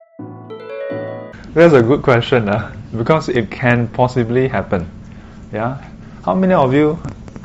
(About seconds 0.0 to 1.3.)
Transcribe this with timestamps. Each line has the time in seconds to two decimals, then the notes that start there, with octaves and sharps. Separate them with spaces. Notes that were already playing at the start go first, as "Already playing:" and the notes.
Already playing: E5
0.19 A2 E3 B3 F#4
0.50 A4
0.60 B4
0.70 C#5
0.81 D#5
0.89 A2 E3 B3 F#4 E5
1.08 D#5